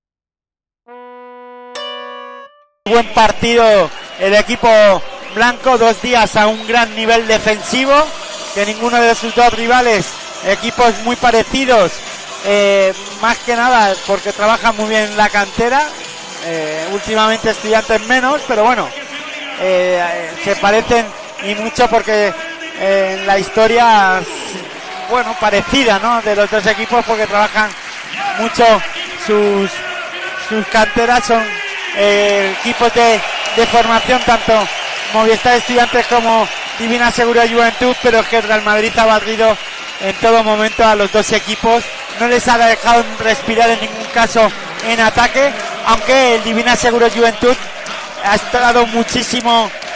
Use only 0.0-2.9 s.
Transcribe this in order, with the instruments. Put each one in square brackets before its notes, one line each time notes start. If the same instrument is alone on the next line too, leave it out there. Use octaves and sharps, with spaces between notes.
[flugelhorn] B3
[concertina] C#5 [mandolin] D5